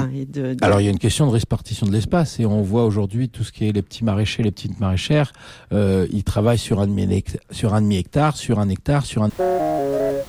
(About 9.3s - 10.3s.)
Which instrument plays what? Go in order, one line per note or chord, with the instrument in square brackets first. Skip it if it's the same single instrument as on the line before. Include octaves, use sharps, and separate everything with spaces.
[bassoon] F#3 [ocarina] F5
[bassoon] D#3
C#3
[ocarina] D#5
[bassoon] C#3 [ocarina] E5
[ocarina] C#5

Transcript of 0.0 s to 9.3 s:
Alors il y a une question de répartition de l'espace et on voit aujourd'hui tout ce qui est les petits maraîchers, les petites maraîchères, euh, ils travaillent sur un demi sur un demi hectare, sur un hectare, sur un